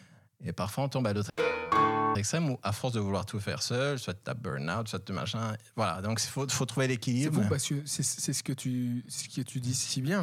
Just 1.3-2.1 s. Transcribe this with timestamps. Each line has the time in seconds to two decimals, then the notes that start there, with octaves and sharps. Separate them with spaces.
1.38 E2 A#4 B4
1.72 A2 D3 C#6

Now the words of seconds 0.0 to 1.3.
Et parfois, on tombe à l'autre